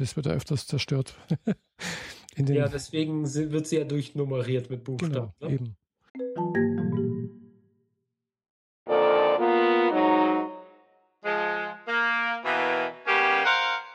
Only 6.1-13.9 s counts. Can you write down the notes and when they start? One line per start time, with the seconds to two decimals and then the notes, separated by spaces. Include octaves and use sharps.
6.15 C4 B4
6.36 E3 F#3 F4 G#5 A5
6.55 G#2 D#3 A#3 G4 G#6 A#6
6.78 G#2 B2 E3 F#3 G3
6.92 A#2 A#3 G4
8.89 F2 A#2 D3 D#3 A4 D5
9.39 A#3 B3 F4
9.91 G#2 F#3 D#4
11.25 F3 G#3
11.88 A#3
12.45 B2 E3 A#3
13.07 C#3 G3 A#3 B3 C#4 G4
13.45 A#4 C5 F5 F#5